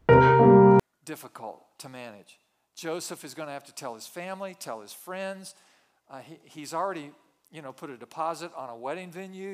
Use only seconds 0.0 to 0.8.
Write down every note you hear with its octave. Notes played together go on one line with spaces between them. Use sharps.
C3 A#4
G3 A#3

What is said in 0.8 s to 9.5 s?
difficult to manage. Joseph is going to have to tell his family, tell his friends. Uh, he, he's already you know, put a deposit on a wedding venue.